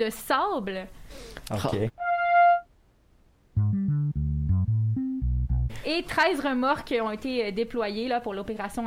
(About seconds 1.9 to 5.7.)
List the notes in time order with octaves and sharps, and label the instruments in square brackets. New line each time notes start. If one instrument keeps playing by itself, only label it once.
[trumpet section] F5
[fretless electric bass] G#2
G3
D3
D2
F#2
A2
C4
B1
B1